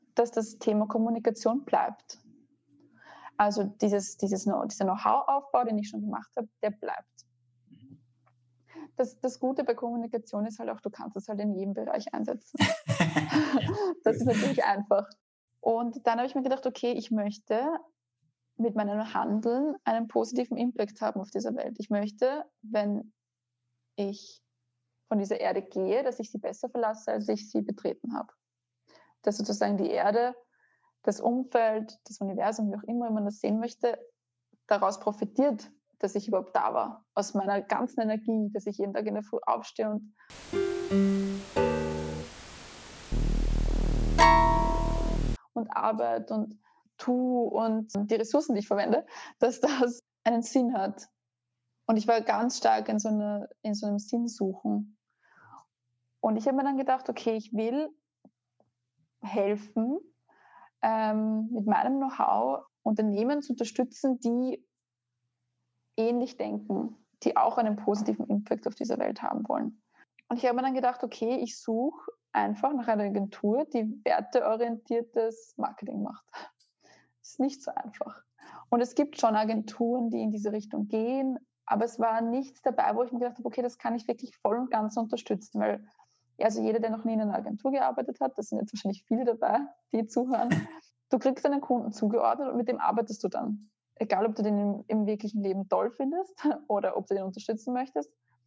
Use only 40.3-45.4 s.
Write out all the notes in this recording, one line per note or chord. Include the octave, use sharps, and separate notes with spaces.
F4 G4
G3
D#2 G4 B4 C#5 A5
D#1
E4 A#5 C#6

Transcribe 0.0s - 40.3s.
dass das Thema Kommunikation bleibt. Also dieses, dieses, dieser Know-how-Aufbau, den ich schon gemacht habe, der bleibt. das, das Gute bei Kommunikation ist halt auch, du kannst es halt in jedem Bereich einsetzen. das ist natürlich einfach. Und dann habe ich mir gedacht, okay, ich möchte mit meinem Handeln einen positiven Impact haben auf dieser Welt. Ich möchte, wenn ich von dieser Erde gehe, dass ich sie besser verlasse, als ich sie betreten habe. Dass sozusagen die Erde, das Umfeld, das Universum, wie auch immer man das sehen möchte, daraus profitiert, dass ich überhaupt da war. Aus meiner ganzen Energie, dass ich jeden Tag in der Früh aufstehe und,